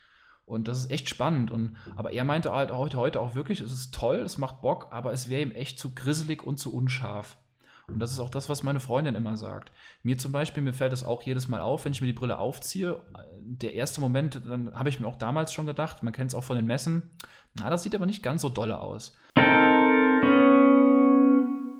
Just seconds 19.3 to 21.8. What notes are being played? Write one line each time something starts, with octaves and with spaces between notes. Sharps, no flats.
C4 D#4 A4 A#4 G5
B3 C#4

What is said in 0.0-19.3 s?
Und das ist echt spannend. Und, aber er meinte halt heute, heute auch wirklich, es ist toll, es macht Bock, aber es wäre ihm echt zu grisselig und zu unscharf. Und das ist auch das, was meine Freundin immer sagt. Mir zum Beispiel, mir fällt das auch jedes Mal auf, wenn ich mir die Brille aufziehe. Der erste Moment, dann habe ich mir auch damals schon gedacht, man kennt es auch von den Messen, na, das sieht aber nicht ganz so dolle aus.